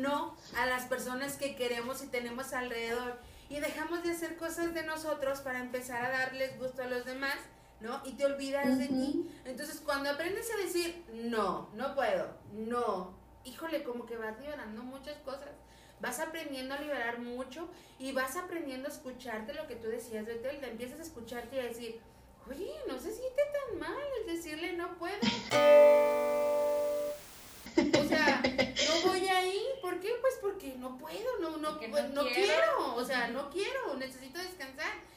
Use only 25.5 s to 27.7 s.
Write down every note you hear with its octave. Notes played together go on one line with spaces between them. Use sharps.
B3 D4 A4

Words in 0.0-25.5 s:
no a las personas que queremos y tenemos alrededor y dejamos de hacer cosas de nosotros para empezar a darles gusto a los demás, ¿no? Y te olvidas de ti. Entonces, cuando aprendes a decir no, no puedo, no, híjole, como que vas liberando muchas cosas. Vas aprendiendo a liberar mucho y vas aprendiendo a escucharte lo que tú decías, Betel, te empiezas a escucharte y a decir, oye, no se siente tan mal el decirle no puedo.